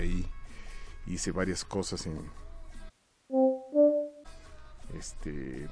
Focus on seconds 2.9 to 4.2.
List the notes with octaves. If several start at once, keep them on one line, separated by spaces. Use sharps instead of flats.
C4
D4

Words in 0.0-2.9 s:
ahí hice varias cosas en